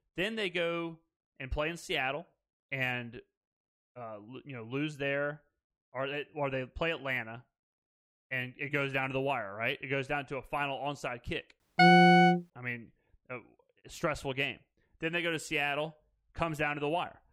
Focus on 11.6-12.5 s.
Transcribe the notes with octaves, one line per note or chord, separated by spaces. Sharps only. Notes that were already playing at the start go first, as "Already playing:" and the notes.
F3 F#5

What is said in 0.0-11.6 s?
Then they go and play in Seattle and uh, you know, lose there or they, or they play Atlanta and it goes down to the wire, right? It goes down to a final onside kick.